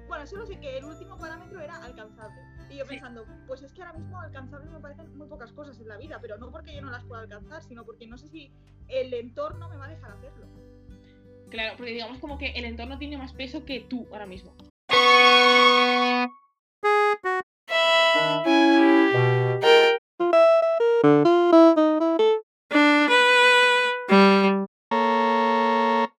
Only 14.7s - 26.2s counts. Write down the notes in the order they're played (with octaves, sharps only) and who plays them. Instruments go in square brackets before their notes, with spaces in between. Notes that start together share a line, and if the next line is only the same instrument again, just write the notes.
[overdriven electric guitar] B3 [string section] C#6
[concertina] G#4
F#4
[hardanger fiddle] E5 B5
[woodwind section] D#3 D4
[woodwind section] C#4 E4 [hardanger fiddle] G#5
[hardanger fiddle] G4
[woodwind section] B2
[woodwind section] G#3 F4 A4 [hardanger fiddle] A#4 G5
[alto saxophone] F4
E5
E5
A#4
D3
F4
E4
D#4
E4
A4
[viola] D4
B4
G3
[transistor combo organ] A#3 A4 C#5 A#5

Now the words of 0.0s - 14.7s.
Bueno, solo sé que el último parámetro era alcanzable. Y yo Sí. pensando, pues es que ahora mismo alcanzable me parecen muy pocas cosas en la vida, pero no porque yo no las pueda alcanzar, sino porque no sé si el entorno me va a dejar hacerlo. Claro, porque digamos como que el entorno tiene más peso que tú ahora mismo.